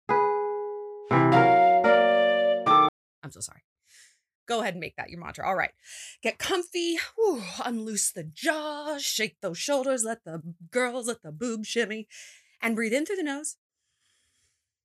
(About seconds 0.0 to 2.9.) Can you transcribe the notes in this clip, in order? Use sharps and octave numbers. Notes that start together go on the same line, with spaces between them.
G#4 B4
C3 E3
F#3 A#4 F5
A#3 A#4 D5
D#3 A4 D6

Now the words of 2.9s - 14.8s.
I'm so sorry. Go ahead and make that your mantra. All right. Get comfy. Whew, unloose the jaw, shake those shoulders, let the girls, let the boob shimmy, and breathe in through the nose.